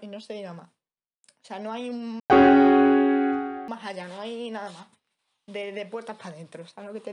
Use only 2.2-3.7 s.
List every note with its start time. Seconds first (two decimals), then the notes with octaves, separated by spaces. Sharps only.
2.30 C#4 F#4 G#4 F#5 G5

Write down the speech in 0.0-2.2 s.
y no se diga más. O sea, no hay un